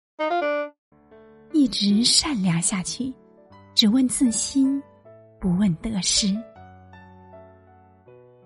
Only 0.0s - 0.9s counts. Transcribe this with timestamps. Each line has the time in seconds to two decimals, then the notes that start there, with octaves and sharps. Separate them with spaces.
0.20 D#4
0.30 F4
0.41 D4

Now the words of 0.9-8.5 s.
一直善良下去，只问自心，不问得失。